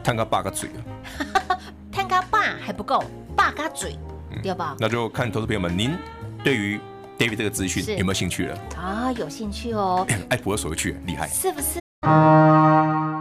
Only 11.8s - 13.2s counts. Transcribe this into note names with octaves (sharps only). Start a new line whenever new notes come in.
D#3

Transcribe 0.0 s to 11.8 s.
探个爸个嘴啊！探个爸还不够，爸个嘴，对吧？那就看投资朋友们，您对于 David 这个资讯有没有兴趣了？啊，有兴趣哦。哎，不会手去厉害，是不是？